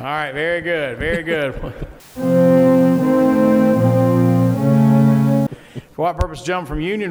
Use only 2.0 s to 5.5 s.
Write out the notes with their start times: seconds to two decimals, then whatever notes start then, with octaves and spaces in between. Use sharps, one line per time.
2.18 C3 F3 C4
2.97 D#3 A3 C4
3.78 A#2 F3 C4
4.57 C#3 A3 C#4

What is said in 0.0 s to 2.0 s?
All right, very good, very good.